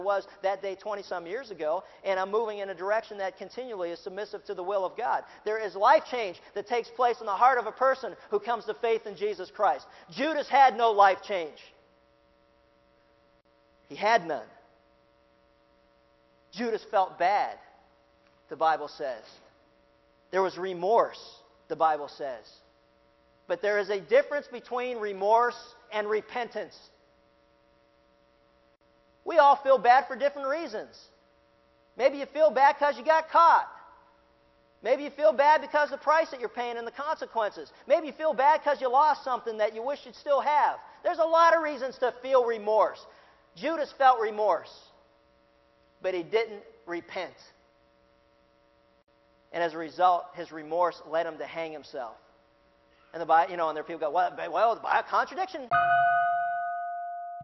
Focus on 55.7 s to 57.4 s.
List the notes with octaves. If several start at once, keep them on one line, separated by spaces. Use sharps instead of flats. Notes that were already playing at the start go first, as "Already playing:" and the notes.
F5 D#6 F#6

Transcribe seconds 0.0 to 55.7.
was that day 20 some years ago. And I'm moving in a direction that continually is submissive to the will of God. There is life change that takes place in the heart of a person who comes to faith in Jesus Christ. Judas had no life change, he had none. Judas felt bad, the Bible says. There was remorse, the Bible says. But there is a difference between remorse and repentance. We all feel bad for different reasons. Maybe you feel bad because you got caught. Maybe you feel bad because of the price that you're paying and the consequences. Maybe you feel bad because you lost something that you wish you'd still have. There's a lot of reasons to feel remorse. Judas felt remorse, but he didn't repent. And as a result, his remorse led him to hang himself. And the Bible, you know, and there are people go, well, well, the contradiction.